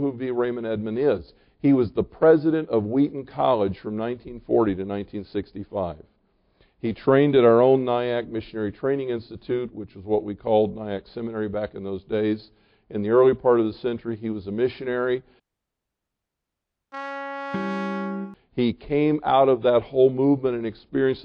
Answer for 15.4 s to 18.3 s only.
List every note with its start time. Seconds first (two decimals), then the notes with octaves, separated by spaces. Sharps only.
16.94 C#4
17.54 G3 E4 G4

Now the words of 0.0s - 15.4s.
who V. Raymond Edman is? He was the president of Wheaton College from 1940 to 1965. He trained at our own Nyack Missionary Training Institute, which was what we called Nyack Seminary back in those days. In the early part of the century, he was a missionary.